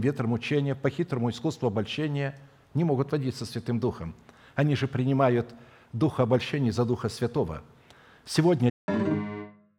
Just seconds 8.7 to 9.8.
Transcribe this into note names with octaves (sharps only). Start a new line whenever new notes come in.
G2
A2
G3
D#3
G#2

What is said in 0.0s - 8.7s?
ветром учения, по хитрому искусству обольщения, не могут водиться Святым Духом. Они же принимают Духа обольщения за Духа Святого. Сегодня